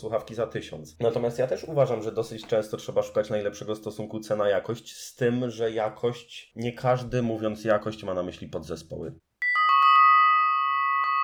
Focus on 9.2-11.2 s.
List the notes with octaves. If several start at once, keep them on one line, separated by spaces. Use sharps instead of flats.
B6
D#6
C#6
D#6
D#6
C#6